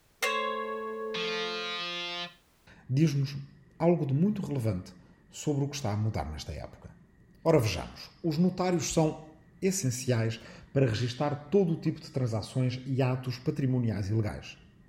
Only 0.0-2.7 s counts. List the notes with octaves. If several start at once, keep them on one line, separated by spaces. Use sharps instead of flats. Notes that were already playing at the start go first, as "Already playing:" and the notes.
A3 A4 C5 C#5
F3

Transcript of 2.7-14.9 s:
diz-nos algo de muito relevante sobre o que está a mudar nesta época. Ora, vejamos, os notários são essenciais para registar todo o tipo de transações e atos patrimoniais e legais.